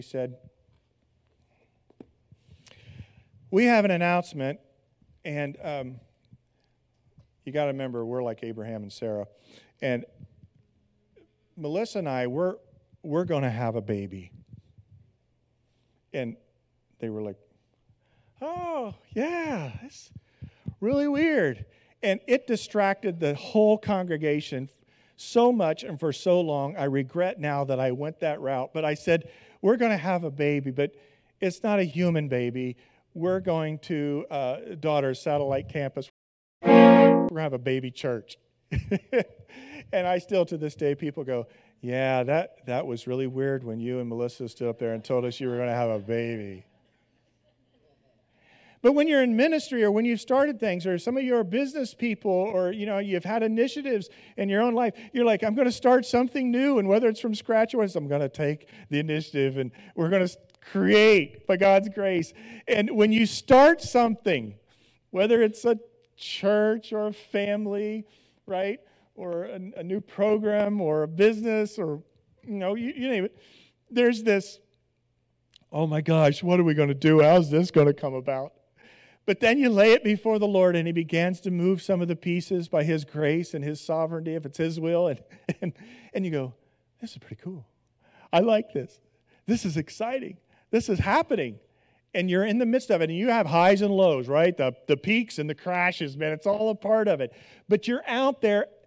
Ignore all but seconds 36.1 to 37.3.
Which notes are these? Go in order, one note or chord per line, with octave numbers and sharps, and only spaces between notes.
F3 A#3 C#4